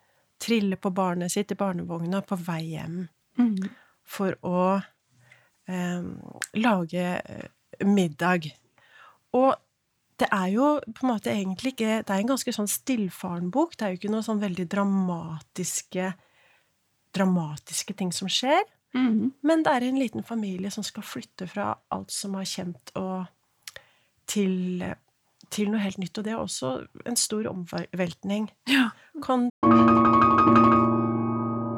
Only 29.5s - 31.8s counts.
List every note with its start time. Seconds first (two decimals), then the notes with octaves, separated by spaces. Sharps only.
29.63 A#2 A#3 E4 C#6
29.71 D#6
29.79 C#6
29.88 D#6
29.97 C#6
30.05 D#6
30.13 C#6
30.21 D#6
30.30 C#6
30.38 D#6
30.46 A#2 A#3 E4 C#6
30.55 D#6
30.64 C#6
30.72 D#6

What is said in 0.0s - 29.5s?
triller på barnet sitt i barnevogna på vei hjem mm. for å eh, lage eh, middag. Og det er jo på en måte egentlig ikke Det er en ganske sånn stillfaren bok. Det er jo ikke noe sånn veldig dramatiske dramatiske ting som skjer. Mm. Men det er en liten familie som skal flytte fra alt som har kjent, og til, til noe helt nytt. Og det er også en stor omveltning. Ja. Kan